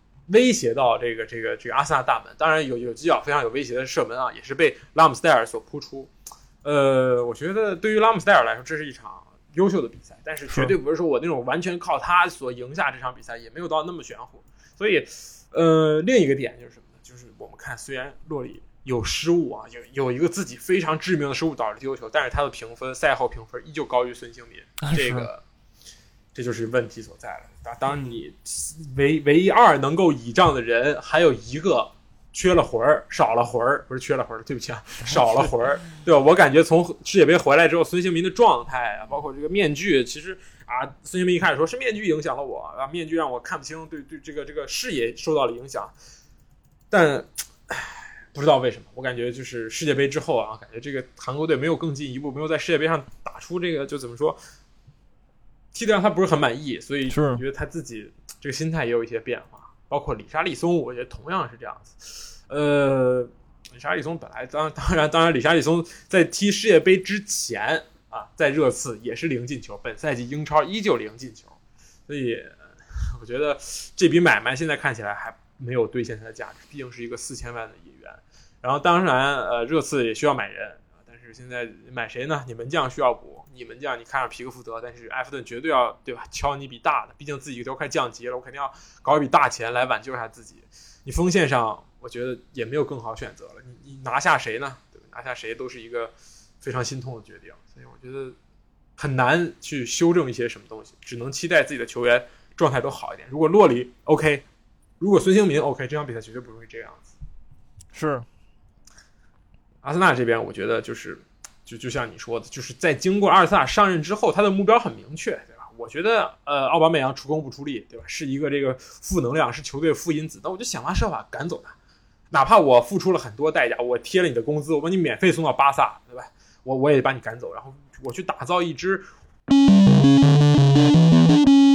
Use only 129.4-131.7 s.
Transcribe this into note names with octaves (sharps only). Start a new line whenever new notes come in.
C#4
G3
C#3
C#4
D3
D4
C#3
D4
E3
B3
D4
C#4